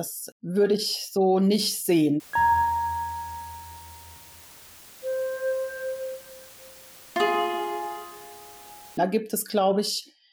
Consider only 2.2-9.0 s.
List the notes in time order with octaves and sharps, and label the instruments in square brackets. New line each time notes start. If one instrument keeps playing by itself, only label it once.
[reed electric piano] E2 A#5 G#6
[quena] C5
[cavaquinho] F4 G#4